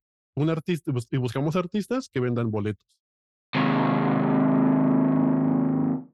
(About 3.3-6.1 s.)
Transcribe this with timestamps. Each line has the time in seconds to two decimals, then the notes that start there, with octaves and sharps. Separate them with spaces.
3.55 D#2 C3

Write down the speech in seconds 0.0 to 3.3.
un artista, y buscamos artistas que vendan boletos